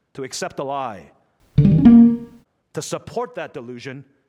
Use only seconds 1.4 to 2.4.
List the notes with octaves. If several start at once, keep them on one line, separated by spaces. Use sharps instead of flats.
D3
G3
D#3
C#4
A#3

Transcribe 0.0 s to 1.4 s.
to accept a lie,